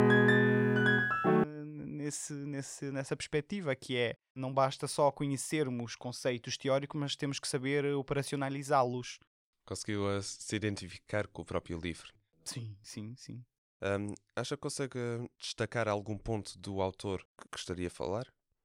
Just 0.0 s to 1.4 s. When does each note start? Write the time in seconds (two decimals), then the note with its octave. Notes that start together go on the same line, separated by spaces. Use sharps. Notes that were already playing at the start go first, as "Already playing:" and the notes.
Already playing: B2 G#3
0.10 G#6
0.28 A6
0.76 F#6
0.86 G#6
0.98 G#6
1.11 E6
1.24 D#3 F#3 A3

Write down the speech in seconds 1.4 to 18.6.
nesse, nesse, nessa perspectiva, que é não basta só conhecermos conceitos teóricos, mas temos que saber operacionalizá-los. Conseguiu se identificar com o próprio livro? Sim, sim, sim. Um, acha que consegue destacar algum ponto do autor que gostaria de falar?